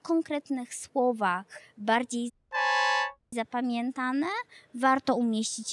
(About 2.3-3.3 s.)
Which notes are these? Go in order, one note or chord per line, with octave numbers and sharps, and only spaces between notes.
C5 C#5 G#5 A5 B5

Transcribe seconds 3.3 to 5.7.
zapamiętane, warto umieścić